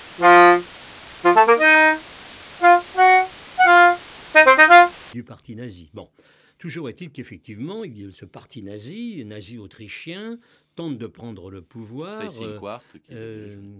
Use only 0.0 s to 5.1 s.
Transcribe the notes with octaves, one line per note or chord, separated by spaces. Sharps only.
F3 F4
F3 F4
A3 A4
A#3 A#4
D#4 D#5
F4 F5
F#4 F#5
F#5
F4 F5
D#4 D#5
C4 C5
D#4 D#5
F4 F5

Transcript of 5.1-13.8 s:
du parti nazi. Bon, toujours est-il qu'effectivement, ce parti nazi, nazi autrichien, tente de prendre le pouvoir. Euh,